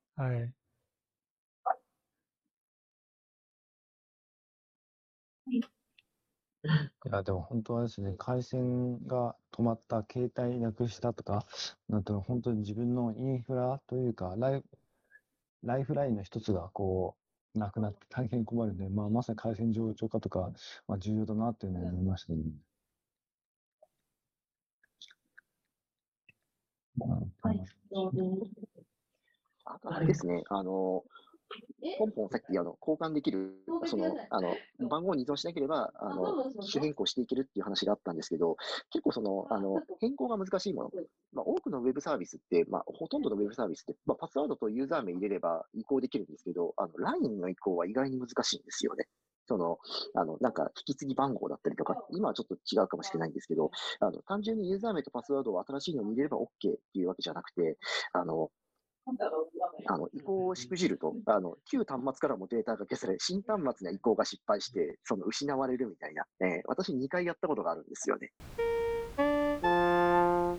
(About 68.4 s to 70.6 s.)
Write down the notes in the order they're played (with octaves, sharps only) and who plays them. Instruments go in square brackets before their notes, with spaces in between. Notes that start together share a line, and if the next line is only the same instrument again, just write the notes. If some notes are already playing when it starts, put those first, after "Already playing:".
[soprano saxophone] A#4
D4
[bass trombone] F3 [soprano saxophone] A5